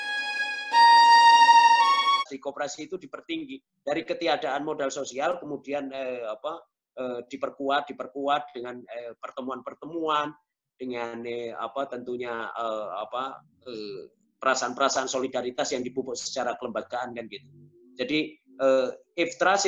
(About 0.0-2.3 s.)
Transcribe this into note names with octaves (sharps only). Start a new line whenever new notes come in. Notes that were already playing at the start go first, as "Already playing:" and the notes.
Already playing: G#5
A#5
C#6